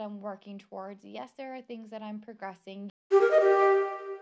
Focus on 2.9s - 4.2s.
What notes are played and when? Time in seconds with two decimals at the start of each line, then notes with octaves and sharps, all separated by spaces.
3.11 G4
3.21 A#4
3.31 D#5
3.40 G4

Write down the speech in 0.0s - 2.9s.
I'm working towards. Yes, there are things that I'm progressing.